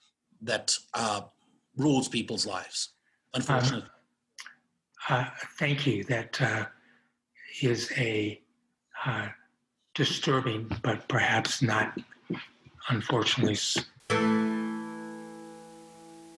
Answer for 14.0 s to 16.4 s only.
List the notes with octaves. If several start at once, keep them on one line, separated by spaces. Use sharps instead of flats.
E3 A3